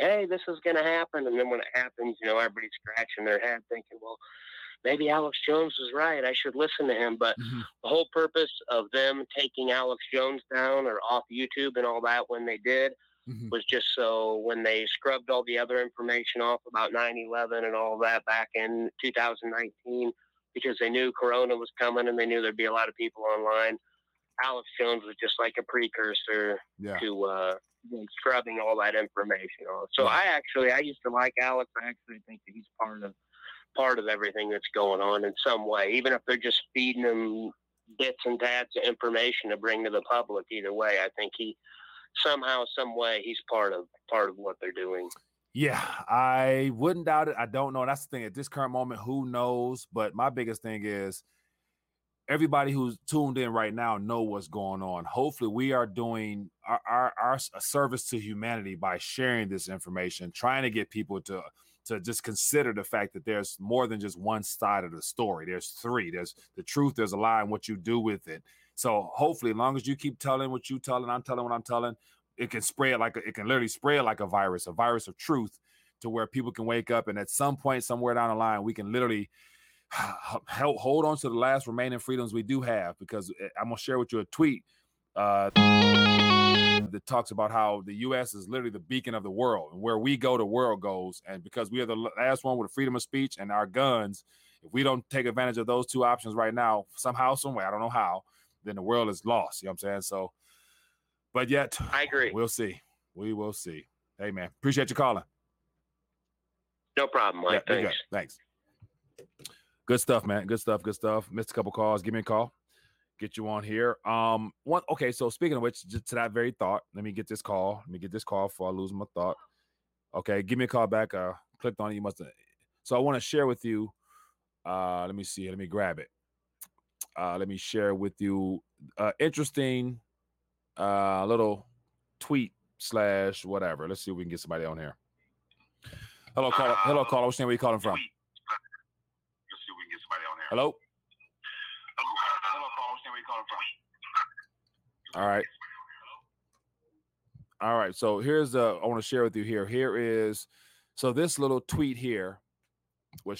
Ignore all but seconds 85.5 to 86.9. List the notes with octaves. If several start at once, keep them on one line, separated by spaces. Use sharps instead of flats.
G#2 G#4
A#4
A#4
G#4
G#4
F#4
G#4